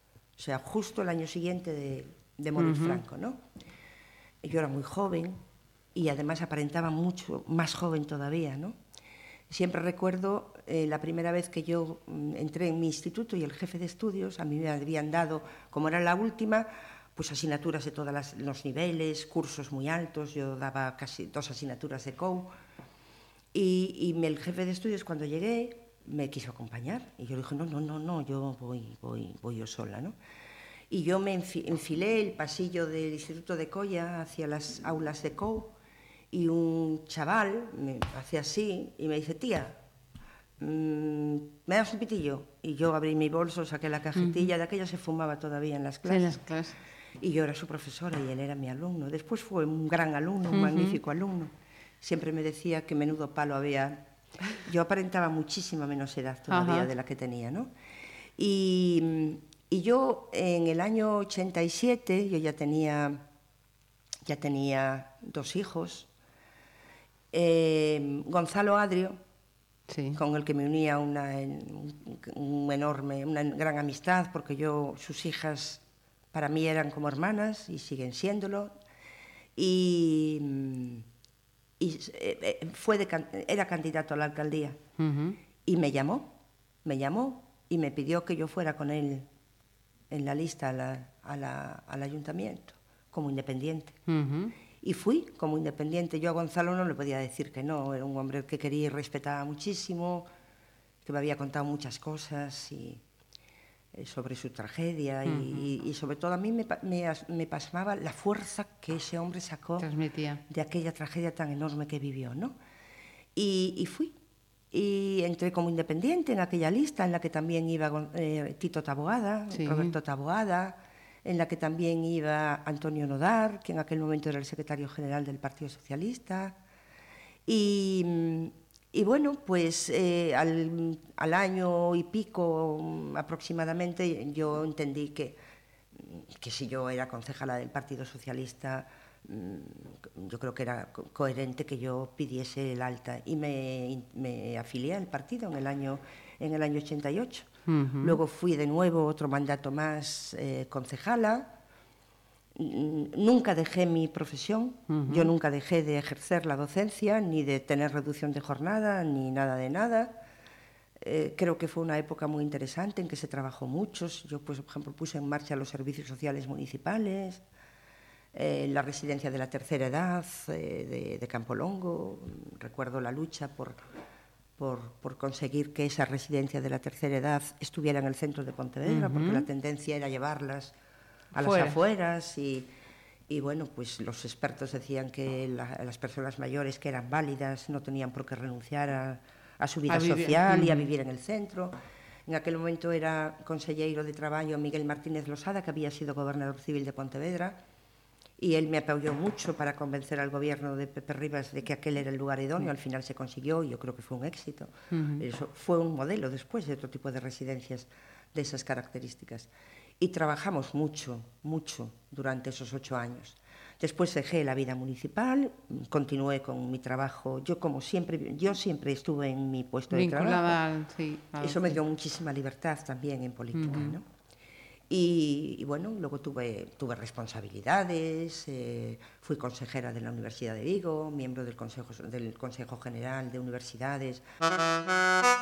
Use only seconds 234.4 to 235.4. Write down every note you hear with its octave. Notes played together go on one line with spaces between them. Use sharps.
E3
F#3
E3
F#3
B3